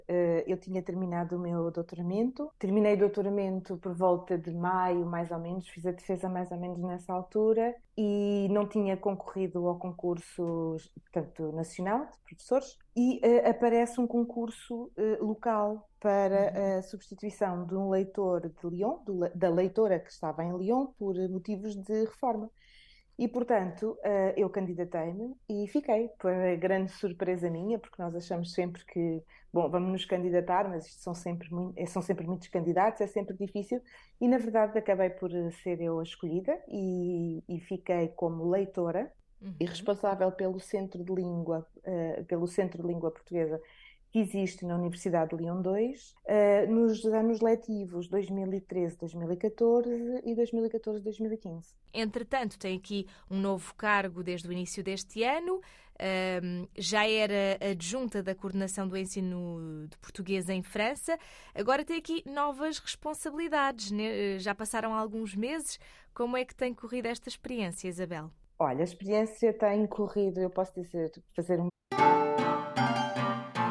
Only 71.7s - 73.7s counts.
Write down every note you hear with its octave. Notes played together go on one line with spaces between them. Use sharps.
G4
D3 F3 A3 C4 A4
D3 F3 A3 C4
C3 G3 A#3 G5
F5
G5
C3 G3 A#3
A#2 F3 A3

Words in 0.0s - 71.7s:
eh, eu tinha terminado o meu doutoramento. Terminei o doutoramento por volta de maio, mais ou menos, fiz a defesa mais ou menos nessa altura e não tinha concorrido ao concurso portanto, nacional de professores e uh, aparece um concurso uh, local para uhum. a substituição de um leitor de Lyon, do, da leitora que estava em Lyon, por motivos de reforma. E, portanto, uh, eu candidatei-me e fiquei, para grande surpresa minha, porque nós achamos sempre que, bom, vamos nos candidatar, mas isto são sempre, é, são sempre muitos candidatos, é sempre difícil, e na verdade acabei por ser eu a escolhida e, e fiquei como leitora uhum. e responsável pelo Centro de Língua, pelo Centro de Língua Portuguesa que existe na Universidade de Leão 2 uh, nos anos letivos 2013-2014 e 2014-2015. Entretanto, tem aqui um novo cargo desde o início deste ano. Uh, já era adjunta da coordenação do ensino de português em França. Agora tem aqui novas responsabilidades. Né? Já passaram alguns meses. Como é que tem corrido esta experiência, Isabel? Olha, a experiência tem corrido, eu posso dizer, fazer um